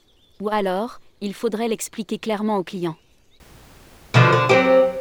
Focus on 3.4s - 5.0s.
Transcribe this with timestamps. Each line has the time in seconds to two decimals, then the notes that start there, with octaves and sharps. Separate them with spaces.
4.14 B2 D3 F3
4.32 D3
4.49 F#3 C4 G4